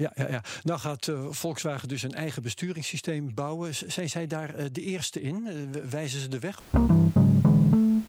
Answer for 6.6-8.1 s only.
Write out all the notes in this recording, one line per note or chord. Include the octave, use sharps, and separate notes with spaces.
C2 E3 A#3
G2 E3
G#2 C#3 F#3 G#3
A1 D3 E3 G#3
A3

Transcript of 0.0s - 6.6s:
Ja, ja, ja. Nou gaat Volkswagen dus een eigen besturingssysteem bouwen. Zijn zij daar de eerste in? Wijzen ze de weg?